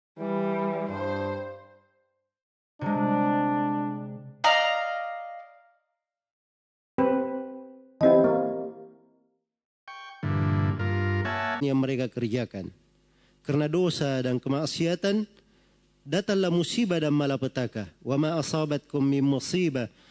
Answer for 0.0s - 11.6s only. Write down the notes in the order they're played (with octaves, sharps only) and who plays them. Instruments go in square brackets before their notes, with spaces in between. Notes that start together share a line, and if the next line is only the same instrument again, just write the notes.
[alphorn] E3 [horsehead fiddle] G3
[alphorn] G2 [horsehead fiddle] C5
[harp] C3 G#3 [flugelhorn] D4
[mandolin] D5 D#5 F5 A#5
[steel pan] C4 G4 B4
[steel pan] E3 C4 E4 [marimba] G4 D#5
[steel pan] A#3
[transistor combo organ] G5 C#6
G2 A#2 D3 E3
G2 F4 A#4
A#3 C#5 E5 F#5 G#5 A5